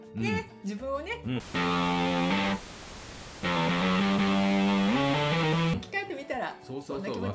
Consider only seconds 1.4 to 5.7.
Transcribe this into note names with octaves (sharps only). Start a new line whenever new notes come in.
F2
G2
F2
E2
F2
F#2
G2
G2
C#3
D3
E3
D#3
E3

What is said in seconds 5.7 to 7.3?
置き換えてみたらそうそうそうわね。